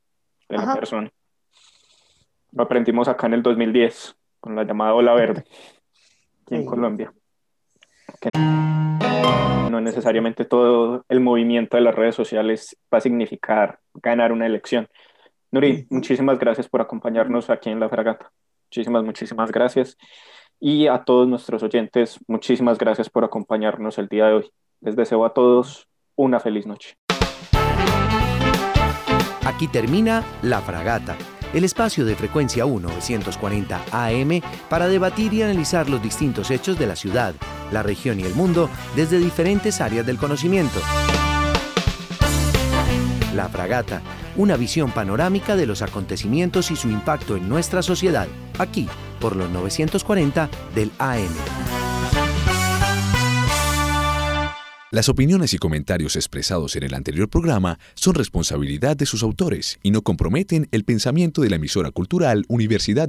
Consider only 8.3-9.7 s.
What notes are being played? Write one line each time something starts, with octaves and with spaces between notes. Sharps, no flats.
D#3
G#3 B3
C2 C6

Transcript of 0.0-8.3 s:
de la persona. Lo aprendimos acá en el 2010 con la llamada ola verde aquí en Colombia que